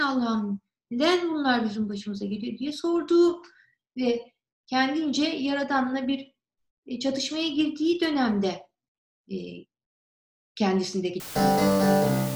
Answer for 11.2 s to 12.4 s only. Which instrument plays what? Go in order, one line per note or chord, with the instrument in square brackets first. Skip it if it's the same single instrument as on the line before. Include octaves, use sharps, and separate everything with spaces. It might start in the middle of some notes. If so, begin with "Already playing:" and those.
[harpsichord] D3 G3 C4
G2 D4
D3 G3
C2